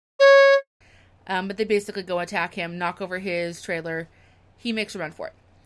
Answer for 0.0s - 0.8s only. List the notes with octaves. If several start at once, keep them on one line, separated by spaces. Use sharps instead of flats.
C#5